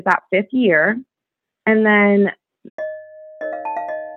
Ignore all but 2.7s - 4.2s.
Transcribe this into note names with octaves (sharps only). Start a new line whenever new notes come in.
D#5
D#4 A#4 C#5 D#5
F5
A5
F5
D#5